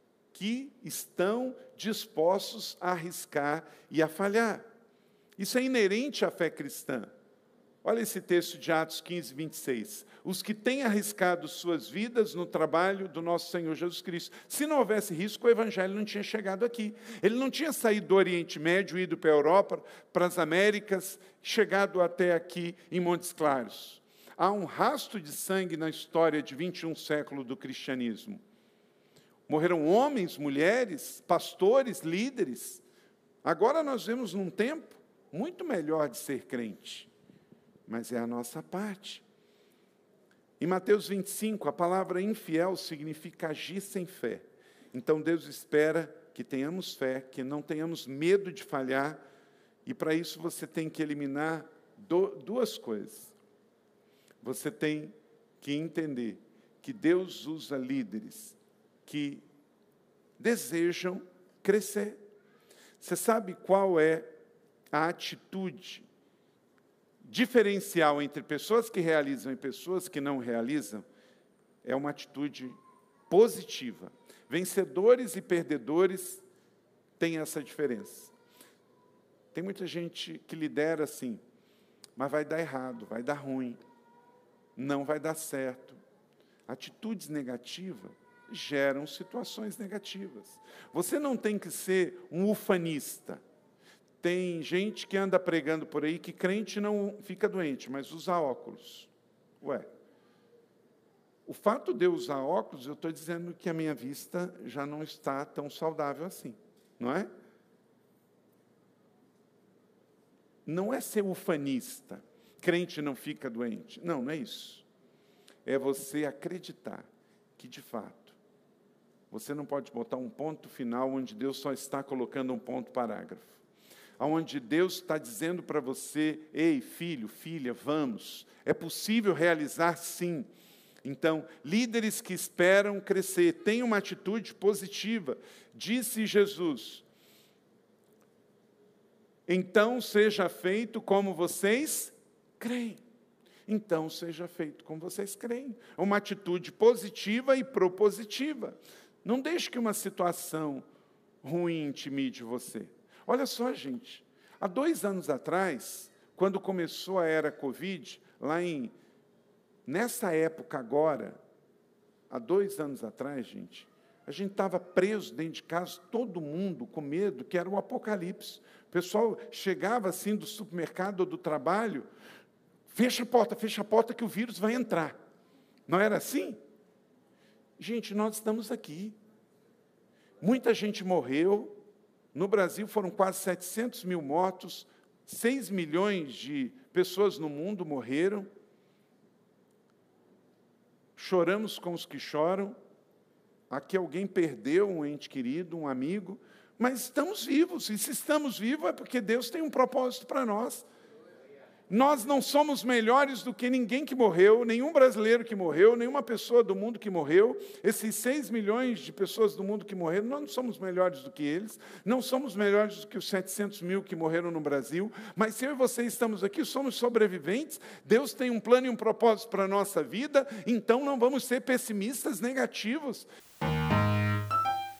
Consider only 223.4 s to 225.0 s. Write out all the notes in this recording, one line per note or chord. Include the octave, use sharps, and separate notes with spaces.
D#2
G#2
E6
G5